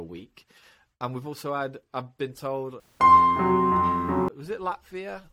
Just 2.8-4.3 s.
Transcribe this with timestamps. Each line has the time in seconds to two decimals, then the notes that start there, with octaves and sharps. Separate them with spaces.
3.00 F2 C6
3.36 C3 F#3
3.72 F2
4.07 C#3 F#3 C#4